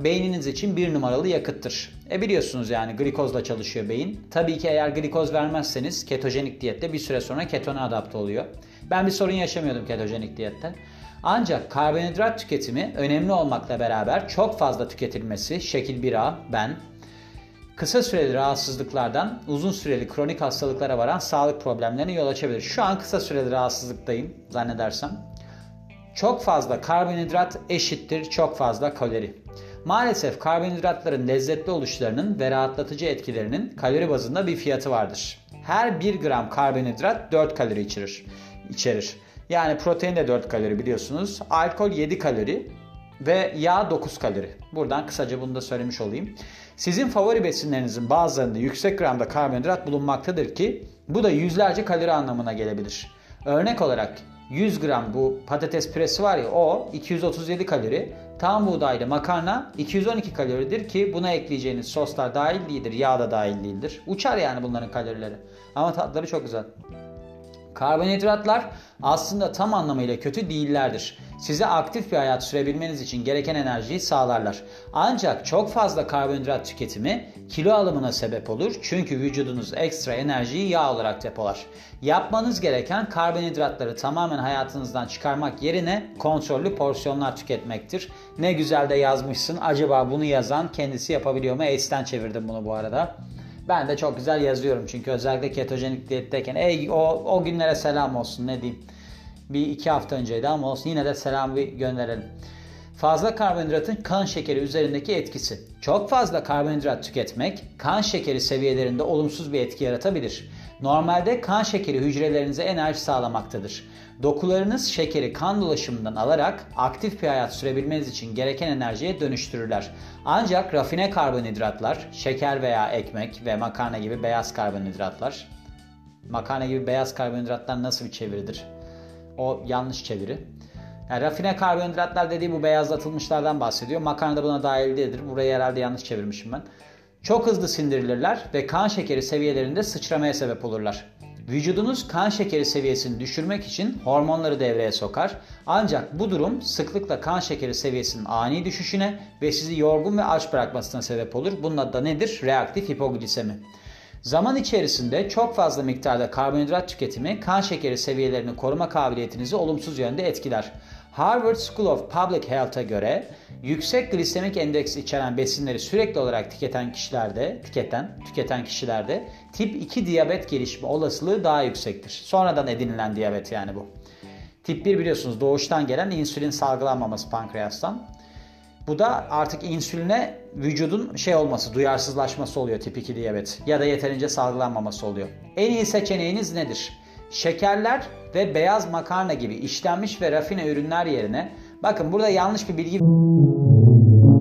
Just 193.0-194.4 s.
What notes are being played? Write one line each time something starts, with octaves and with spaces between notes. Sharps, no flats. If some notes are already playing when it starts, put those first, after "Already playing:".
Already playing: E3
C#3
A2
B2
A2
G#2
A2
C#3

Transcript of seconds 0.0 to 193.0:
beyniniz için bir numaralı yakıttır. E biliyorsunuz yani glikozla çalışıyor beyin. Tabii ki eğer glikoz vermezseniz ketojenik diyette bir süre sonra ketona adapte oluyor. Ben bir sorun yaşamıyordum ketojenik diyette. Ancak karbonhidrat tüketimi önemli olmakla beraber çok fazla tüketilmesi şekil 1A ben kısa süreli rahatsızlıklardan uzun süreli kronik hastalıklara varan sağlık problemlerine yol açabilir. Şu an kısa süreli rahatsızlıktayım zannedersem. Çok fazla karbonhidrat eşittir çok fazla kalori. Maalesef karbonhidratların lezzetli oluşlarının ve rahatlatıcı etkilerinin kalori bazında bir fiyatı vardır. Her 1 gram karbonhidrat 4 kalori içerir. içerir. Yani protein de 4 kalori biliyorsunuz. Alkol 7 kalori ve yağ 9 kalori. Buradan kısaca bunu da söylemiş olayım. Sizin favori besinlerinizin bazılarında yüksek gramda karbonhidrat bulunmaktadır ki bu da yüzlerce kalori anlamına gelebilir. Örnek olarak 100 gram bu patates püresi var ya o 237 kalori. Tam buğdaylı makarna 212 kaloridir ki buna ekleyeceğiniz soslar dahil değildir. Yağ da dahil değildir. Uçar yani bunların kalorileri. Ama tatları çok güzel. Karbonhidratlar aslında tam anlamıyla kötü değillerdir. Size aktif bir hayat sürebilmeniz için gereken enerjiyi sağlarlar. Ancak çok fazla karbonhidrat tüketimi kilo alımına sebep olur. Çünkü vücudunuz ekstra enerjiyi yağ olarak depolar. Yapmanız gereken karbonhidratları tamamen hayatınızdan çıkarmak yerine kontrollü porsiyonlar tüketmektir. Ne güzel de yazmışsın. Acaba bunu yazan kendisi yapabiliyor mu? Ace'den çevirdim bunu bu arada. Ben de çok güzel yazıyorum çünkü özellikle ketojenik diyetteyken ey o, o günlere selam olsun ne diyeyim. Bir iki hafta önceydi ama olsun yine de selam bir gönderelim. Fazla karbonhidratın kan şekeri üzerindeki etkisi. Çok fazla karbonhidrat tüketmek kan şekeri seviyelerinde olumsuz bir etki yaratabilir. Normalde kan şekeri hücrelerinize enerji sağlamaktadır. Dokularınız şekeri kan dolaşımından alarak aktif bir hayat sürebilmeniz için gereken enerjiye dönüştürürler. Ancak rafine karbonhidratlar, şeker veya ekmek ve makarna gibi beyaz karbonhidratlar, makarna gibi beyaz karbonhidratlar nasıl bir çeviridir? O yanlış çeviri. Yani rafine karbonhidratlar dediği bu beyazlatılmışlardan bahsediyor. Makarna da buna dahil değildir. Burayı herhalde yanlış çevirmişim ben. Çok hızlı sindirilirler ve kan şekeri seviyelerinde sıçramaya sebep olurlar. Vücudunuz kan şekeri seviyesini düşürmek için hormonları devreye sokar. Ancak bu durum sıklıkla kan şekeri seviyesinin ani düşüşüne ve sizi yorgun ve aç bırakmasına sebep olur. Bunun adı da nedir? Reaktif hipoglisemi. Zaman içerisinde çok fazla miktarda karbonhidrat tüketimi kan şekeri seviyelerini koruma kabiliyetinizi olumsuz yönde etkiler. Harvard School of Public Health'a göre yüksek glisemik endeks içeren besinleri sürekli olarak tüketen kişilerde, tüketen, tüketen kişilerde tip 2 diyabet gelişme olasılığı daha yüksektir. Sonradan edinilen diyabet yani bu. Tip 1 biliyorsunuz doğuştan gelen insülin salgılanmaması pankreastan. Bu da artık insüline vücudun şey olması, duyarsızlaşması oluyor tip 2 diyabet ya da yeterince salgılanmaması oluyor. En iyi seçeneğiniz nedir? Şekerler ve beyaz makarna gibi işlenmiş ve rafine ürünler yerine bakın burada yanlış bir bilgi